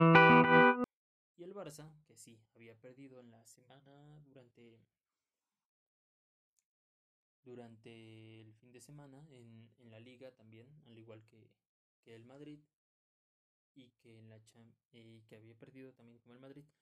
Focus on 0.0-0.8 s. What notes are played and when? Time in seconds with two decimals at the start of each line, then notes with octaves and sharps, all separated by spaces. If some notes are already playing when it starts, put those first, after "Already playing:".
Already playing: E3
0.15 G4 B4
0.29 B3
0.44 G4 B4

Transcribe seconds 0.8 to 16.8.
Y el Barça, que sí, había perdido en la semana durante durante el fin de semana en, en la liga también, al igual que, que el Madrid, y que, en la y que había perdido también como el Madrid,